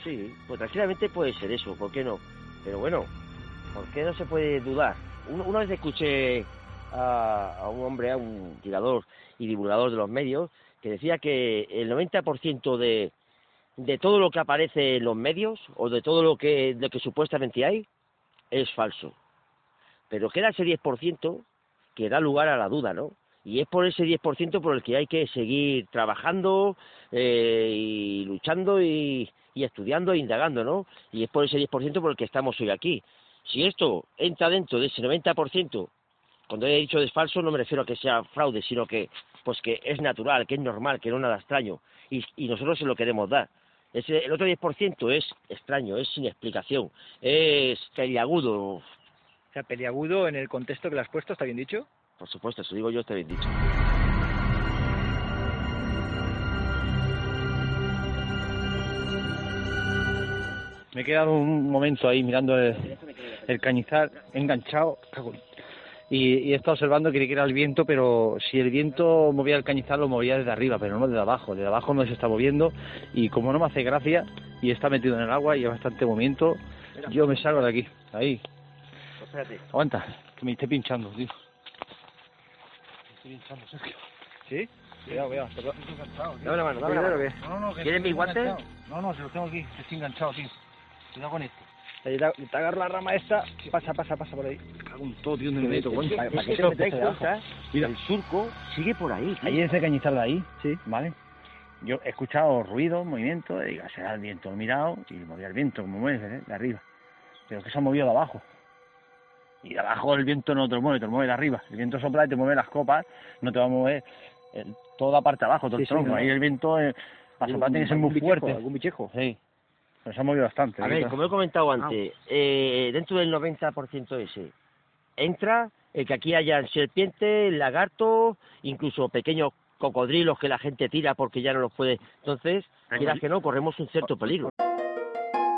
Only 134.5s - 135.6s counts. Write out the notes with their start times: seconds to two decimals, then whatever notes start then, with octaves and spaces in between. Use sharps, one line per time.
134.59 F4 F5
134.78 D#5
134.96 A#4
135.15 F5
135.34 F4 G#5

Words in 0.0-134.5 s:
Sí, pues tranquilamente puede ser eso, ¿por qué no? Pero bueno, ¿por qué no se puede dudar? Una, una vez escuché a, a un hombre, a un tirador y divulgador de los medios, que decía que el 90% de, de todo lo que aparece en los medios, o de todo lo que, lo que supuestamente hay, es falso. Pero queda ese 10% que da lugar a la duda, ¿no? Y es por ese 10% por el que hay que seguir trabajando eh, y luchando y, estudiando e indagando, ¿no? Y es por ese 10% por el que estamos hoy aquí. Si esto entra dentro de ese 90%, cuando he dicho es falso no me refiero a que sea fraude, sino que pues que es natural, que es normal, que no es nada extraño. Y, y nosotros se lo queremos dar. Ese, el otro 10% es extraño, es sin explicación, es peliagudo. O sea, peliagudo en el contexto que le has puesto, ¿está bien dicho? Por supuesto, eso digo yo, está bien dicho. Me he quedado un momento ahí mirando el, el cañizar enganchado y, y he estado observando que era el viento, pero si el viento movía el cañizar lo movía desde arriba, pero no desde abajo. Desde abajo no se está moviendo y como no me hace gracia y está metido en el agua y hay bastante movimiento, yo me salgo de aquí. Ahí, Espérate. aguanta, que me esté pinchando, tío. Estoy pinchando, Sergio. ¿Sí? Cuidado, cuidado. Dame la mano, dame la mano. No, no, que ¿Quieres estoy guantes? enganchado. No, no, se los tengo aquí, que estoy enganchado, tío. Cuidado con esto. Te, te agarro la rama esta, pasa, pasa, pasa por ahí. Cago en todo, tío, meto, para- para que Es que te abajo. cuenta, Mira. el surco sigue por ahí. tío. Ahí en ese cañizar de ahí, Sí. ¿vale? Yo he escuchado ruido, movimiento, y digo, será el viento. He mirado y movía el viento, como mueve, ¿eh? de arriba. Pero que se ha movido de abajo. Y de abajo el viento no te lo mueve, te lo mueve de arriba. El viento sopla y te mueve las copas, no te va a mover el- toda la parte de abajo, todo Sí, el sí, tronco. no. Ahí el viento, eh, para soplar tiene que ser muy ¿Algún bichejo? fuerte. ¿Algún bichejo? Sí. Pero se ha movido bastante. A ¿eh? ver, como he comentado antes, eh, dentro del 90% ese, entra el que aquí haya serpientes, lagartos, incluso pequeños cocodrilos que la gente tira porque ya no los puede. Entonces, quieras que no, corremos un cierto O peligro.